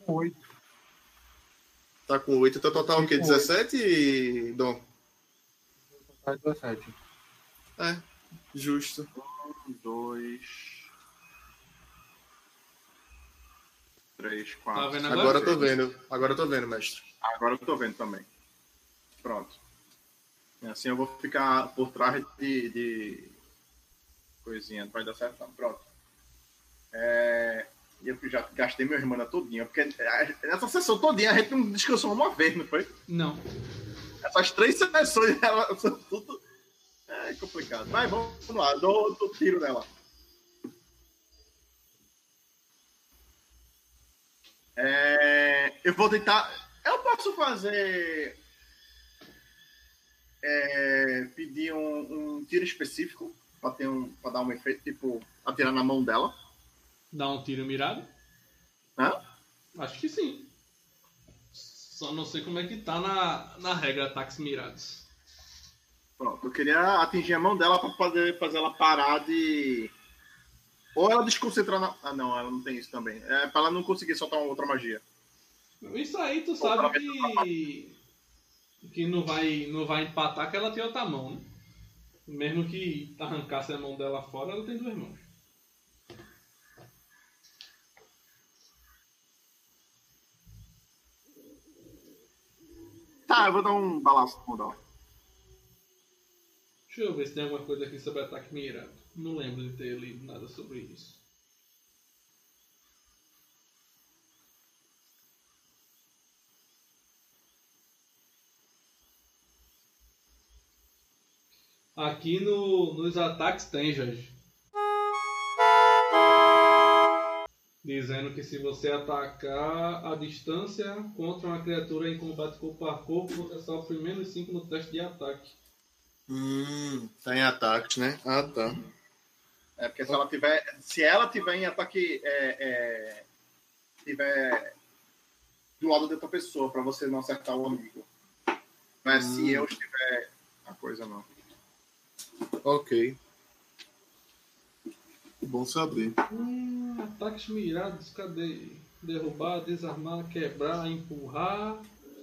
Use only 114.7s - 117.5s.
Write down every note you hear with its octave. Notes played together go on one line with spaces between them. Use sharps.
G#4
C#6
A4 B4 F5
E4 G#4 C6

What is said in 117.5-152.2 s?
Dizendo que se você atacar a distância contra uma criatura em combate corpo a corpo, você sofre menos 5 no teste de ataque. Hum, tá em ataques, né? Ah, tá. É porque se ela tiver. Se ela tiver em ataque. É, é, tiver do lado de outra pessoa, para você não acertar o amigo. Mas se Hum. eu estiver a coisa, não. Ok. Bom saber. Hum, ataques mirados, cadê? Derrubar, desarmar, quebrar, empurrar,